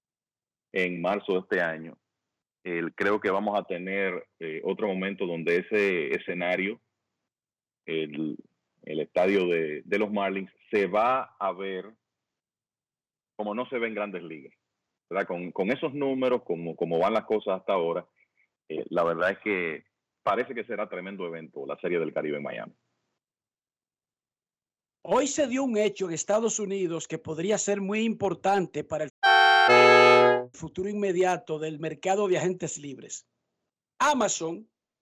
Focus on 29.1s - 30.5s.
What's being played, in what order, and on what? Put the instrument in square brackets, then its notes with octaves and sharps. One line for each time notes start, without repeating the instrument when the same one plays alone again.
[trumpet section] F#4 A4 F5 [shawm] G5
[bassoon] B2 [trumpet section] G#4 [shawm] A4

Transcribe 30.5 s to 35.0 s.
futuro inmediato del mercado de agentes libres. Amazon,